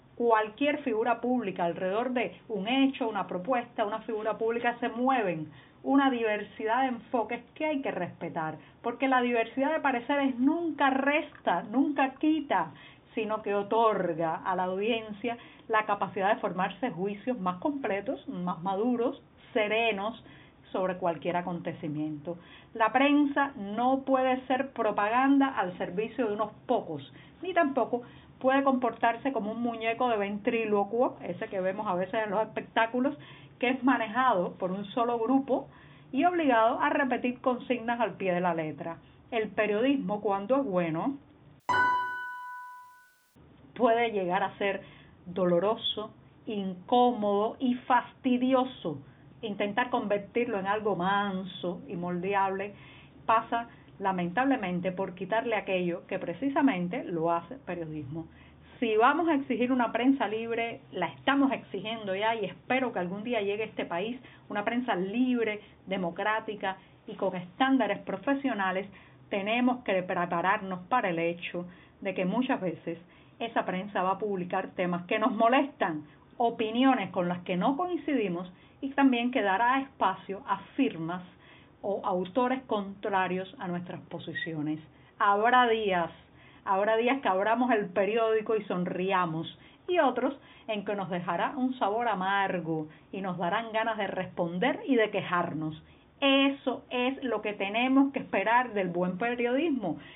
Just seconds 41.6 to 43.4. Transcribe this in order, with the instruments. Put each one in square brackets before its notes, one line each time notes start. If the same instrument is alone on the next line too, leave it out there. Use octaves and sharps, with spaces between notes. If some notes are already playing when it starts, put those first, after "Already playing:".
[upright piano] B5 F#6